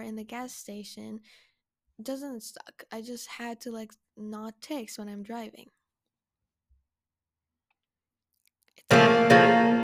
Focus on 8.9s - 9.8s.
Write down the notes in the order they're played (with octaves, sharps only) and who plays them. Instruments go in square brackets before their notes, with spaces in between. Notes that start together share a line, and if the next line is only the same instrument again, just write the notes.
[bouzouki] C#3 F3 A3 A#3
C#3 F3 A3 A#3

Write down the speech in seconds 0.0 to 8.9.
in the gas station doesn't suck. I just had to like not text when I'm driving. It